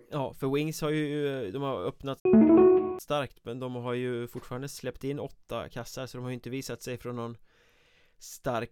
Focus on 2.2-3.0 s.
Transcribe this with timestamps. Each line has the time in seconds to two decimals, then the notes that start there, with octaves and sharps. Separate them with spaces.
2.25 F#4
2.33 A3
2.41 D#4
2.49 E4
2.57 F#4